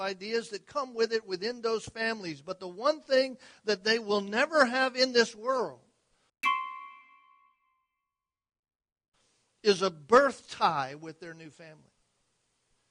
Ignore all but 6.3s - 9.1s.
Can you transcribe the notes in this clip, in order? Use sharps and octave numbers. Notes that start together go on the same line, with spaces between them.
C6 C#6 C7 D7 E7